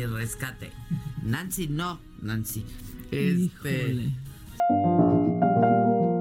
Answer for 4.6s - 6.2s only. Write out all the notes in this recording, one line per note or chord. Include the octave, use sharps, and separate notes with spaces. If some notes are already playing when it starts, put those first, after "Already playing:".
Already playing: F5
G2
F3
A#1
A#1
A#1
G3 F5
A#2
F5
G3
A#3
F3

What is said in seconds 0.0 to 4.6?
rescate. Nancy, no, Nancy. Este,